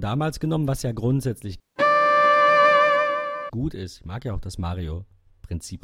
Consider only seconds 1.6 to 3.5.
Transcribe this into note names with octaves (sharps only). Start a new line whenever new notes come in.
C5 D5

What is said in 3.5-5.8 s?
gut ist. Ich mag ja auch das Mario-Prinzip